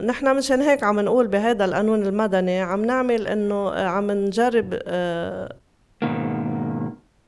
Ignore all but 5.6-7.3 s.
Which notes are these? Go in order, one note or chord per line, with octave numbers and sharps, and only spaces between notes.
G#2 B2 D#3 A#3